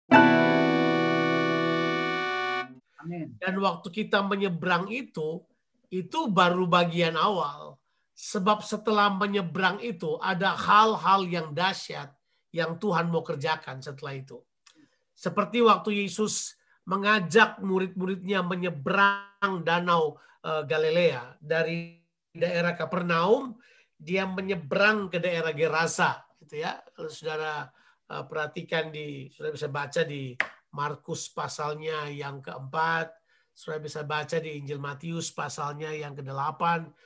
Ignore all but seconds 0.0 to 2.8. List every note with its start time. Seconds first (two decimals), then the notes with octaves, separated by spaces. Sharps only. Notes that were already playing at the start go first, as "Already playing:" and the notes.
0.11 C3 E3 B3 E4 F#4 D5 A5 F#6